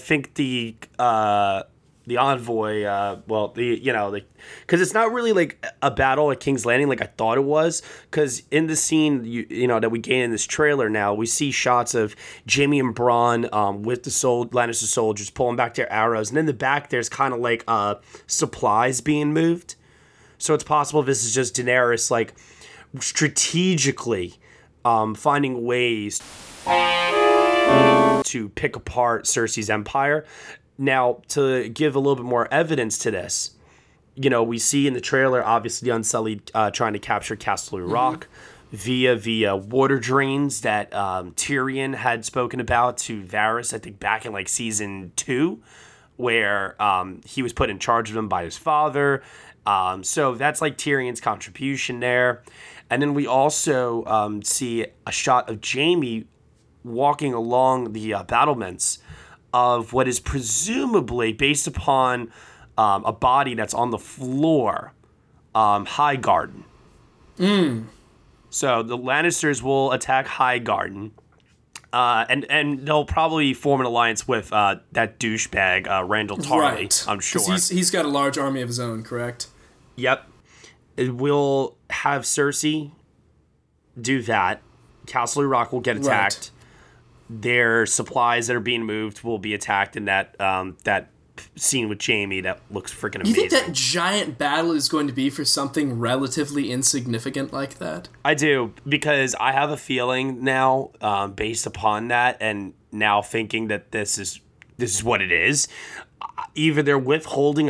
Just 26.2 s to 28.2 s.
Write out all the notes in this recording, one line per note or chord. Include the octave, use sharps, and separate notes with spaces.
F3 F5 G#5 A#5
E4 F4 G#4 D5
C3 G#3 A3 C#4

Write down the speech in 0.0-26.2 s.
think the uh, the envoy. Uh, well, the you know the because it's not really like a battle at King's Landing like I thought it was. Because in the scene you you know that we gain in this trailer now, we see shots of Jaime and Bronn um, with the sol- Lannister soldiers pulling back their arrows, and in the back there's kind of like uh, supplies being moved. So it's possible this is just Daenerys like strategically um, finding ways